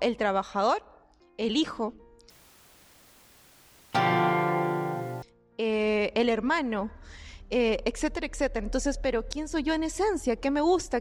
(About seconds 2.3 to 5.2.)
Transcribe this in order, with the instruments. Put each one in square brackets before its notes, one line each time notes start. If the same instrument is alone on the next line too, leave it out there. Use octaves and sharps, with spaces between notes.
[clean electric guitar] B2 D3 F3 [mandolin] F4 G4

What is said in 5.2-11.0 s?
eh, el hermano, eh, etcétera, etcétera. Entonces, pero ¿quién soy yo en esencia? ¿Qué me gusta?